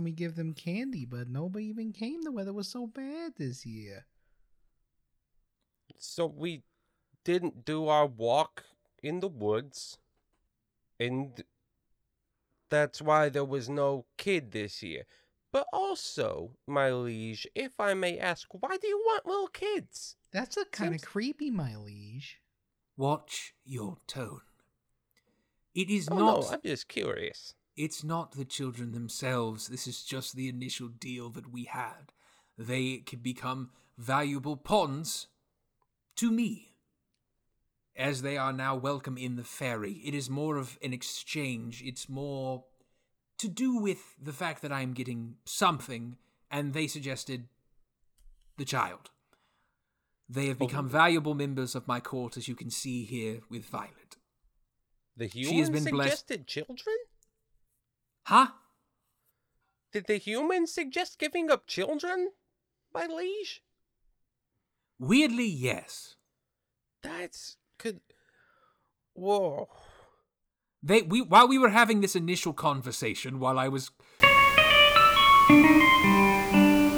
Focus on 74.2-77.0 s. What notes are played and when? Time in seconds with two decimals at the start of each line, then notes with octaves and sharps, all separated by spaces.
74.23 C#5
74.58 D#5
74.70 D5
74.96 E6
75.16 C#6
75.50 D4
75.64 D#4
75.80 C6
76.04 G3
76.54 D4